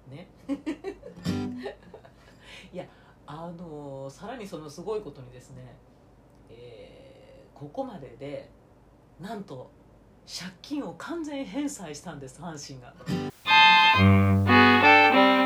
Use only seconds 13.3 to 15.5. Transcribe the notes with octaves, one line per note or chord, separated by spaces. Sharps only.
A5 C6 D#6 G6
G2
B3 F#4 G#4
D4 A4 G5
G3 C4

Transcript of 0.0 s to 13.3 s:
ね。いやあのさらにそのすごいことにですね、えーここまででなんと借金を完全返済したんです阪神が。